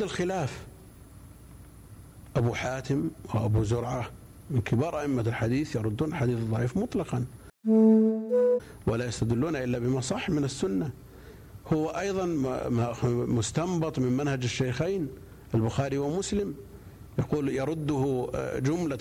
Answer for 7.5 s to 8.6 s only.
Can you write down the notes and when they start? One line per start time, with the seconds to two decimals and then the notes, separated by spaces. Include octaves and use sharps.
7.65 A3
8.31 B4